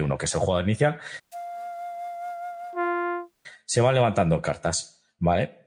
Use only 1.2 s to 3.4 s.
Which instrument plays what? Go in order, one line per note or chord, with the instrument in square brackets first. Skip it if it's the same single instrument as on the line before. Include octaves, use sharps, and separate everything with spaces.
[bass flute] F5
[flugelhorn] F4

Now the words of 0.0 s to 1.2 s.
uno que es el juego inicial,